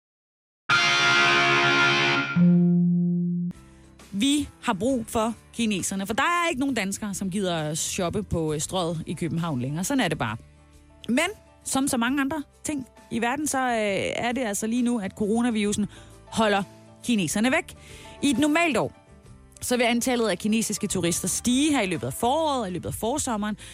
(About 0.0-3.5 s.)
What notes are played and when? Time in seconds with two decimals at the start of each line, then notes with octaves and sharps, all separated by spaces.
0.70 C#3 F4
2.36 F3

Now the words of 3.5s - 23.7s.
Vi har brug for kineserne, for der er ikke nogen danskere, som gider shoppe på strøget i København længere. Sådan er det bare. Men som så mange andre ting i verden, så øh, er det altså lige nu, at coronavirusen holder kineserne væk. I et normalt år, så vil antallet af kinesiske turister stige her i løbet af foråret og i løbet af forsommeren.